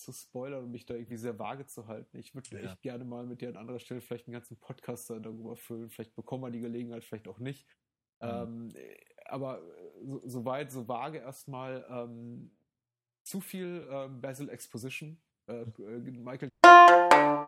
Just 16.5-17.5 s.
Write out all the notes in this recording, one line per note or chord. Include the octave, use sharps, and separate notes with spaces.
F4
F3
D3